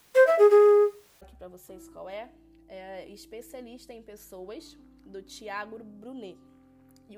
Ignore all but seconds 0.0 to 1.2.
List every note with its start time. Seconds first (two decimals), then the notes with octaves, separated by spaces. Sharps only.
0.15 C5
0.27 E5
0.39 G#4
0.51 G#4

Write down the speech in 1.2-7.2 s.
aqui para vocês qual é, é especialista em pessoas do Tiago Brunet. E